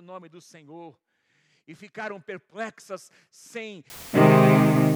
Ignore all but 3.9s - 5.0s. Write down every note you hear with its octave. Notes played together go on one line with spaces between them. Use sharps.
C3 D#3 G#3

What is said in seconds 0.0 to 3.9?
nome do Senhor e ficaram perplexas, sem